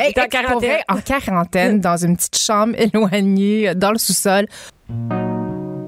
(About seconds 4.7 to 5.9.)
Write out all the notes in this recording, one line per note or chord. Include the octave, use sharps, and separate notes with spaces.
A#2
F#3 D#4
C#3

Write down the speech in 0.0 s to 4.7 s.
Il était en quarantaine. en quarantaine, dans une petite chambre éloignée, dans le sous-sol,